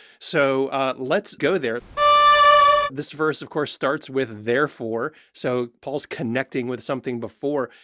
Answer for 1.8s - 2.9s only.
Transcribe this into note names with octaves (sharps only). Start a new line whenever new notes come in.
D5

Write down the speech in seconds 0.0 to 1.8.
So uh, let's go there.